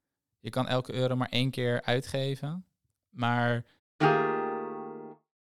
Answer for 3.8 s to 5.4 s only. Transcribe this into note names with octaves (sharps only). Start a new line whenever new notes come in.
D#3 A3 A#3 F4 G4 G#4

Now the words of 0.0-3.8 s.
Je kan elke euro maar één keer uitgeven, maar